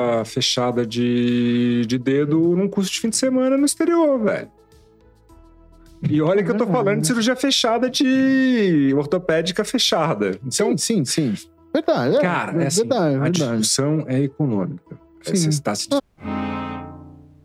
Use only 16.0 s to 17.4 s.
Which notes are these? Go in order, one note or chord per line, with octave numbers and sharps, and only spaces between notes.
F2 D3 G#3 C4 D#4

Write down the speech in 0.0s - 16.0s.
fechada de, de dedo num curso de fim de semana no exterior, velho. E olha que eu tô falando de cirurgia fechada de ortopédica fechada. Então, sim, sim, sim. Verdade, é, Cara, é é assim, verdade, é a verdade. discussão é econômica. Sim. Você está se Ah.